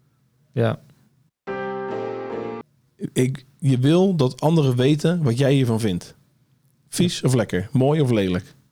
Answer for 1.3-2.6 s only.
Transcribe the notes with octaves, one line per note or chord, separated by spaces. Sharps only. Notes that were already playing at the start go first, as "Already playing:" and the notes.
C3 G3 C4 G4
A#2 A3 C4 D#4
A#2 F3 A3 A#3 D4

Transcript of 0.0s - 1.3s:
Ja,